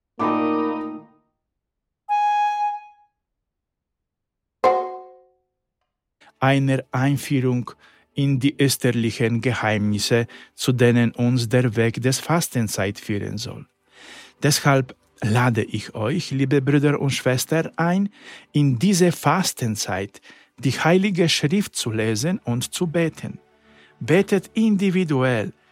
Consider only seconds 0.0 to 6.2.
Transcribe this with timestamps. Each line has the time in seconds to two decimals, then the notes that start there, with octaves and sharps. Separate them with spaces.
0.19 A#2 D#3 A3 A#3 D#4 A#4 B5 D6
2.09 G#5
4.64 F#4 C5